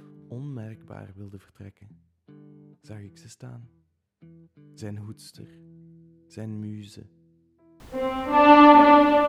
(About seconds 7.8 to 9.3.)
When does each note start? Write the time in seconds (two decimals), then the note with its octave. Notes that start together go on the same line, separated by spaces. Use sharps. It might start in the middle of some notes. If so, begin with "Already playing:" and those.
7.94 C4
8.29 D4
8.77 D4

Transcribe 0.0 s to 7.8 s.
onmerkbaar wilde vertrekken, zag ik ze staan. Zijn hoedster, zijn muze.